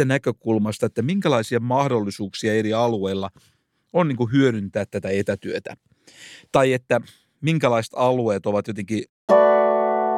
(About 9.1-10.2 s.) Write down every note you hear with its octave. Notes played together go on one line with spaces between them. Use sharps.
A3 F#4 B4 D5